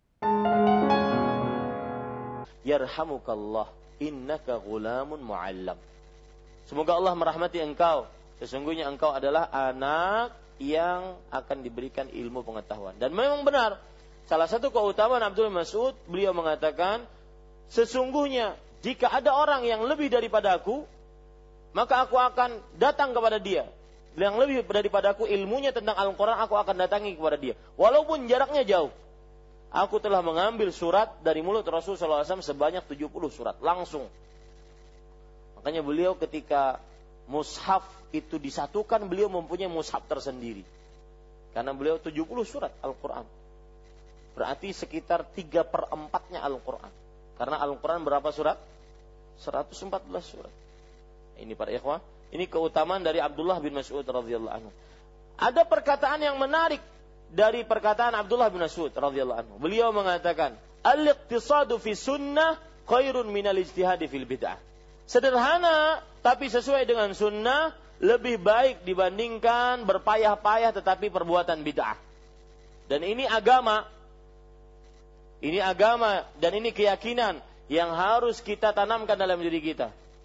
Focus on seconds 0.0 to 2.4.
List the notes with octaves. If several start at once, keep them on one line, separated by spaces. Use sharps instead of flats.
G#3 A5
F5
G#3
F#5
C#4
G#5
B2
B2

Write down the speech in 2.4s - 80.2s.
Yarhamukallah, innaka gulamun mu'allam. Semoga Allah merahmati engkau. Sesungguhnya engkau adalah anak yang akan diberikan ilmu pengetahuan. Dan memang benar, salah satu keutamaan Abdul Mas'ud, beliau mengatakan, sesungguhnya jika ada orang yang lebih daripada aku, maka aku akan datang kepada dia. Yang lebih daripada aku ilmunya tentang Al-Quran, aku akan datangi kepada dia. Walaupun jaraknya jauh. Aku telah mengambil surat dari mulut Rasulullah SAW sebanyak 70 surat. Langsung. Makanya beliau ketika mushaf itu disatukan, beliau mempunyai mushaf tersendiri. Karena beliau 70 surat Al-Quran. Berarti sekitar 3 per 4-nya Al-Quran. Karena Al-Quran berapa surat? 114 surat. Ini para ikhwah. Ini keutamaan dari Abdullah bin Mas'ud radhiyallahu anhu. Ada perkataan yang menarik dari perkataan Abdullah bin Mas'ud radhiyallahu anhu. Beliau mengatakan, "Al-iqtisadu fi sunnah khairun minal ijtihadi fil bid'ah." Sederhana tapi sesuai dengan sunnah lebih baik dibandingkan berpayah-payah tetapi perbuatan bid'ah. Dan ini agama. Ini agama dan ini keyakinan yang harus kita tanamkan dalam diri kita.